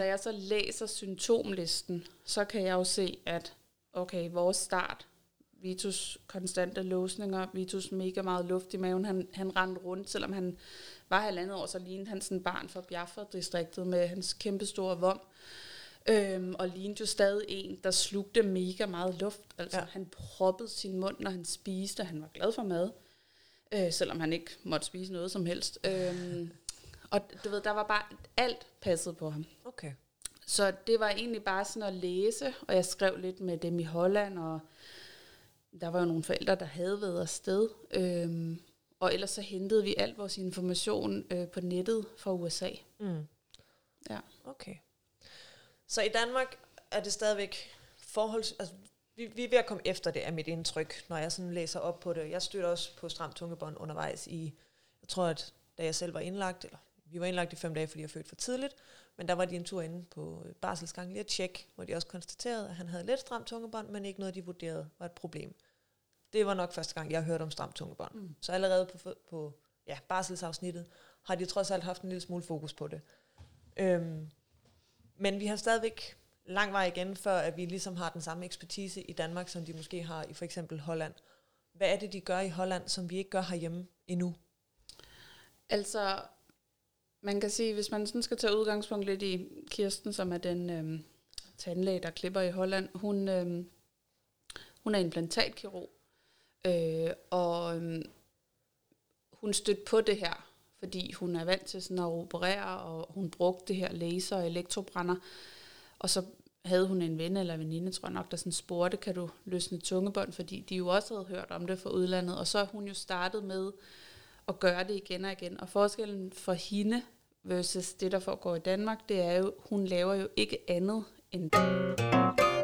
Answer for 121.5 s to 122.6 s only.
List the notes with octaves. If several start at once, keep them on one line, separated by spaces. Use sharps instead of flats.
C3 F#3 G#4 D#5
A#2 A#3
F#3 C4 E4
C3 F4 C5 D5 D#6